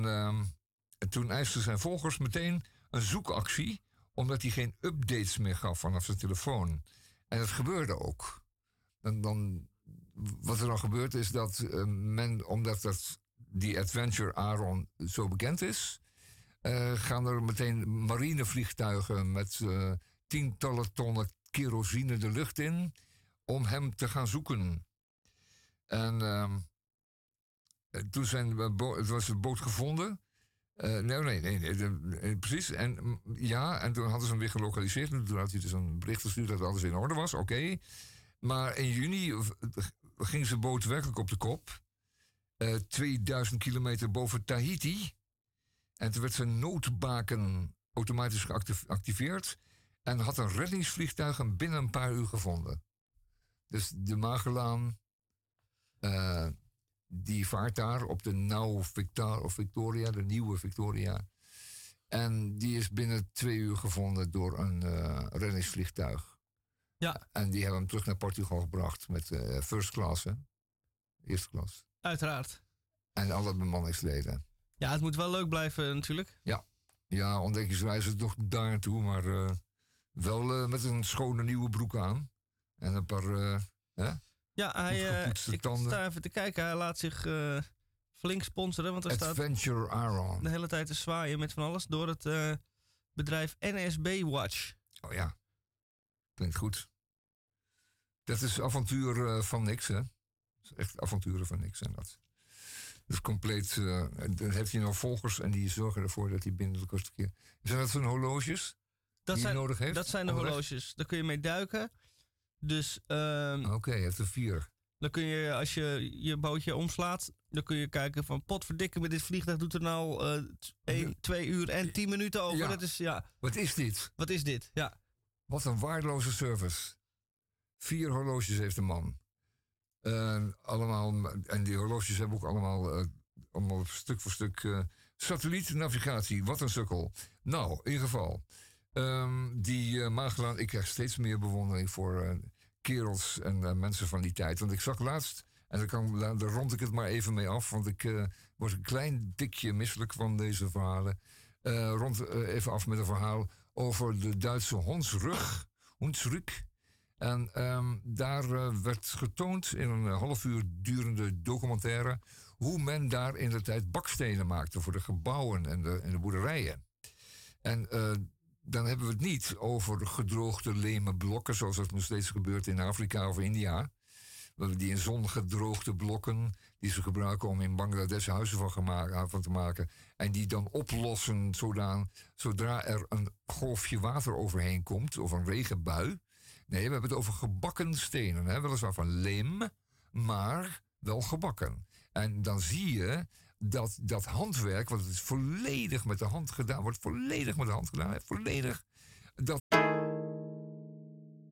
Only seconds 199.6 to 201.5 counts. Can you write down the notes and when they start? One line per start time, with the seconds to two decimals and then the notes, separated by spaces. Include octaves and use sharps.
199.72 D#3 A3 E4 G#4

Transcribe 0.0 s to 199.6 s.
ehm, en toen eisten zijn volgers meteen een zoekactie, omdat hij geen updates meer gaf vanaf zijn telefoon. En dat gebeurde ook. Dan, wat er dan gebeurt is dat men, omdat dat, die Adventure Aaron zo bekend is, gaan er meteen marinevliegtuigen met eh, tientallen tonnen kerosine de lucht in om hem te gaan zoeken. En ehm, eh, toen zijn was een boot gevonden. Eh, nee, nee, nee, nee, de- eh, precies. En mm, ja, en toen hadden ze hem weer gelokaliseerd. En toen had hij dus een bericht gestuurd dat alles in orde was. Oké. Maar in juni eh, ging zijn boot werkelijk op de kop. Eh 2000 kilometer boven Tahiti. En toen werd zijn noodbaken automatisch geactiveerd. En had een reddingsvliegtuig hem binnen een paar uur gevonden. Dus de Magellaan, eh, die vaart daar op de of Victoria, de nieuwe Victoria. En die is binnen twee uur gevonden door een eh, reddingsvliegtuig. Ja. En die hebben hem terug naar Portugal gebracht met eh, first class, hè? Eerste klas. Uiteraard. En alle bemanningsleden. Ja, het moet wel leuk blijven natuurlijk. Ja, ja ontdekkingsreis is toch daar naartoe, maar eh, wel eh, met een schone nieuwe broek aan. En een paar, eh, hè? Ja, hij, eh, ik tanden. sta even te kijken. Hij laat zich eh, flink sponsoren. Want staat Adventure Aaron. de hele tijd te zwaaien met van alles door het eh, bedrijf NSB Watch. Oh ja, klinkt goed. Dat is avontuur eh, van niks, hè? Dat is echt avonturen van niks en dat. Is compleet. eh, dan heeft hij nog volgers en die zorgen ervoor dat hij binnen de kortste keer. Zijn dat zo'n horloges? Dat die zijn, hij nodig heeft? dat zijn de horloges. Daar kun je mee duiken. Dus ehm, Oké, heeft er vier. dan kun je, als je je bootje omslaat, dan kun je kijken van potverdikke met dit vliegtuig doet er nou eh 1, 2 uur en 10 minuten over. Ja. Dat is, ja, Wat is dit? wat is dit? Ja. Wat een waardeloze service. Vier horloges heeft de man. Eh, allemaal, en die horloges hebben ook allemaal, eh, allemaal stuk voor stuk eh satellietnavigatie. Wat een sukkel. Nou, in ieder geval. ehm, die Magellaan, ik krijg steeds meer bewondering voor kerels en mensen van die tijd. Want ik zag laatst, en daar, kan, daar rond ik het maar even mee af, want ik was een klein tikje misselijk van deze verhalen. rond even af met een verhaal over de Duitse hondsrug. Hondsrug. En ehm, daar eh, werd getoond in een eh, half uur durende documentaire hoe men daar in de tijd bakstenen maakte voor de gebouwen en de, de boerderijen. En eh, dan hebben we het niet over gedroogde leme blokken, zoals dat nog steeds gebeurt in Afrika of India. Die in zon gedroogde blokken, die ze gebruiken om in Bangladesh huizen van, gema- van te maken. En die dan oplossen zodra er een golfje water overheen komt, of een regenbui. Nee, we hebben het over gebakken stenen. Hè? Weliswaar van leem, maar wel gebakken. En dan zie je dat dat handwerk, want het is volledig met de hand gedaan, wordt volledig met de hand gedaan, hè, volledig, dat